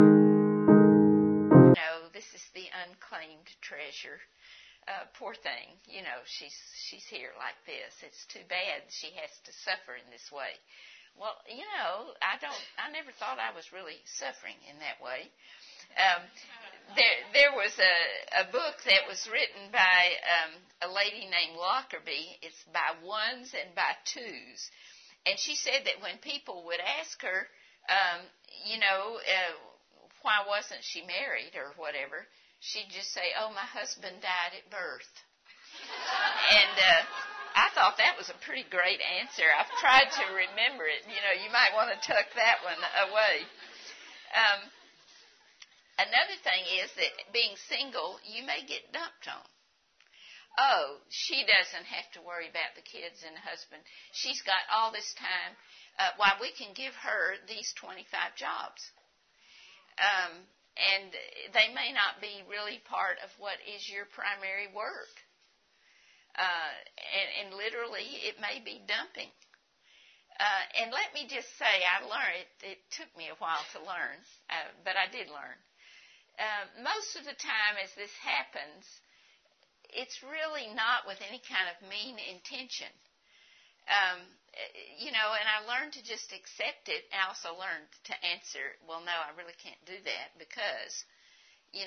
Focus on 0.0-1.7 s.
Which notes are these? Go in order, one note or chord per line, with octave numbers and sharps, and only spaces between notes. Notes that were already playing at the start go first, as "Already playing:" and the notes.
Already playing: D#3 G#3 D#4
D#3 G#3 D#4
C3 F3 C4 D#4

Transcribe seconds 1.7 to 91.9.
know, this is the unclaimed treasure. Uh, poor thing, you know, she's she's here like this. It's too bad she has to suffer in this way. well, you know, I don't. I never thought I was really suffering in that way. Um, there, there was a, a book that was written by um, a lady named Lockerbie. It's by ones and by twos, and she said that when people would ask her, um, you know, uh, why wasn't she married or whatever, she'd just say, "Oh, my husband died at birth." and uh, I thought that was a pretty great answer. I've tried to remember it. You know, you might want to tuck that one away. Um, another thing is that being single, you may get dumped on. Oh, she doesn't have to worry about the kids and husband. She's got all this time. Uh, why, we can give her these 25 jobs. Um, and they may not be really part of what is your primary work. Uh, and, and literally, it may be dumping. Uh, and let me just say, I learned, it, it took me a while to learn, uh, but I did learn. Uh, most of the time, as this happens, it's really not with any kind of mean intention. Um, you know, and I learned to just accept it. I also learned to answer, well, no, I really can't do that because, you